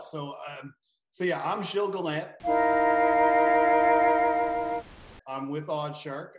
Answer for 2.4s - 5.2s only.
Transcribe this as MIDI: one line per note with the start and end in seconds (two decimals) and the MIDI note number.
2.45 4.77 63
2.45 4.77 64
2.45 4.77 70
2.45 4.77 77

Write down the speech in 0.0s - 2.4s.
So, um, so yeah, I'm Gilles Gallant.